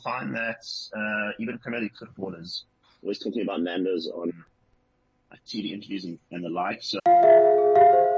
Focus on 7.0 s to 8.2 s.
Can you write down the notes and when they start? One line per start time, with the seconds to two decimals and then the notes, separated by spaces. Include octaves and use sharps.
7.06 F4 F5
7.23 G#4 E5
7.41 G#4
7.58 G#4
7.75 G4 F5
7.93 C5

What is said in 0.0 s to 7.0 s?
find that uh, even comedic footballers always talking about Nando's on TV interviews and, and, the like. So